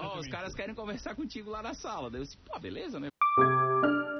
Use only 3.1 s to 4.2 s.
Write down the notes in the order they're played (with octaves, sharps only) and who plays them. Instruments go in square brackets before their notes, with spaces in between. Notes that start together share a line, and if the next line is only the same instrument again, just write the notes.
[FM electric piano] D6
[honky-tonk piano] C3 G#6
D4 F6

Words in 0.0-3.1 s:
Ó, os caras querem conversar contigo lá na sala. Daí eu disse, pô, beleza, né?